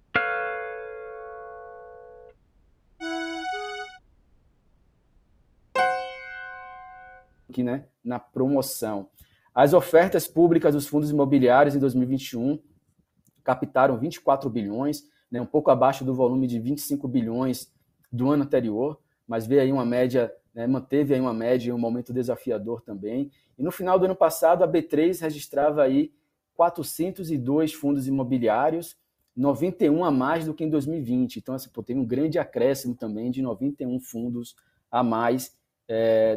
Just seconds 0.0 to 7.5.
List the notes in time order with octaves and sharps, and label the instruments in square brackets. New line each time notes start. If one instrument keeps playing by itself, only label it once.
[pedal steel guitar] A4 B4 C#5 F5 F6
[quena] E4 [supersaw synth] F#5
[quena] G#4
[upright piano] C5 F#5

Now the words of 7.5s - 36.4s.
que né, na promoção. As ofertas públicas dos fundos imobiliários em 2021 captaram 24 bilhões, né, um pouco abaixo do volume de 25 bilhões do ano anterior, mas veio aí uma média, né, manteve aí uma média em um momento desafiador também. E no final do ano passado, a B3 registrava aí 402 fundos imobiliários, 91 a mais do que em 2020. Então, assim, pô, teve um grande acréscimo também de 91 fundos a mais é,